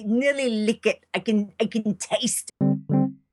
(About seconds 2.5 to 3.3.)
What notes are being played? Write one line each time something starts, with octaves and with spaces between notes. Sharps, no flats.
D3 G3 C4
D3 G3 C4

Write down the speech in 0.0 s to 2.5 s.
nearly lick it i can i can taste